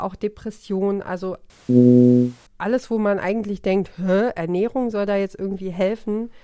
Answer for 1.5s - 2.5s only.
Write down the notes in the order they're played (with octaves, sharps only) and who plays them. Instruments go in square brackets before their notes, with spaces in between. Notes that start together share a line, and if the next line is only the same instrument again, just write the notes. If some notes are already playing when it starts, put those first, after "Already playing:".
[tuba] B2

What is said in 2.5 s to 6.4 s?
alles, wo man eigentlich denkt, Hä, Ernährung soll da jetzt irgendwie helfen,